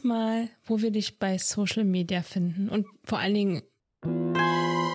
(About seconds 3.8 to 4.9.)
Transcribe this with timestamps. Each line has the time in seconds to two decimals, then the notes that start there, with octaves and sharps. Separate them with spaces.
4.05 E3 B3 F4
4.35 C5 G#5 B5 C6